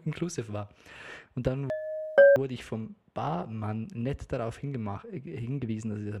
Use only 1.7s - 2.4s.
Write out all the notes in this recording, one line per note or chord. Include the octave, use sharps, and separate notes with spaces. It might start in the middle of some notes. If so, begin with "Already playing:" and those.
Already playing: D#5
C#5